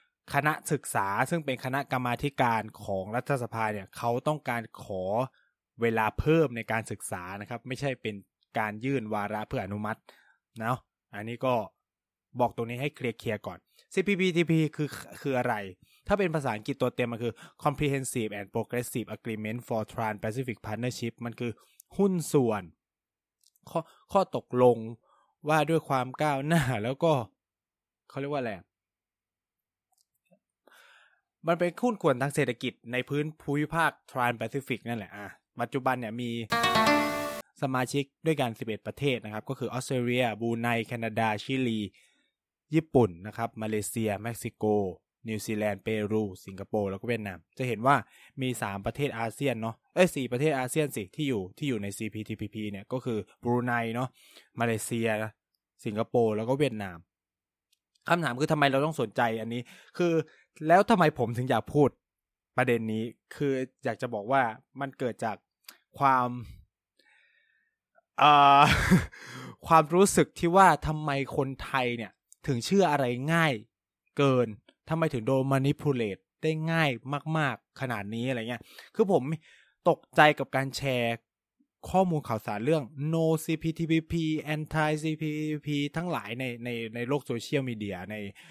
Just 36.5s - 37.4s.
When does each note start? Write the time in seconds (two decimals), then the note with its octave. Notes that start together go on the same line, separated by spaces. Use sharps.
36.52 A#3
36.63 F#4
36.75 A3
36.87 D4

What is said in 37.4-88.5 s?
สมาชิกด้วยกัน 11 ประเทศนะครับ ก็คือออสเตรเลียบรูไนแคนาดา ชิลี ญี่ปุ่นนะครับ มาเลเซีย เม็กซิโกนิวซีแลนด์ เปรู สิงคโปร์ แล้วก็เวียดนาม จะเห็นว่า มี 3 ประเทศอาเซียนเนาะ เอ้ยสี่ประเทศอาเซียนสิ ที่อยู่ที่อยู่ใน CPTPP เนี่ย ก็คือบรูไนเนาะ มาเลเซียสิงคโปร์ แล้วก็เวียดนามคำถามคือทำไมเราต้องสนใจอันนี้คือแล้วทำไมผมถึงอยากพูดประเด็นนี้คืออยากจะบอกว่ามันเกิดจากความความรู้สึกที่ว่าทำไมคนไทยเนี่ยถึงเชื่ออะไรง่ายเกินทำไมถึงโดนมานิพูเลตได้ง่ายมาก ๆ ขนาดนี้อะไรเงี้ยคือผมตกใจกับการแชร์ข้อมูลข่าวสารเรื่อง no CPTPP anti CPTPP ทั้งหลายในในในโลกโซเชียลมีเดียใน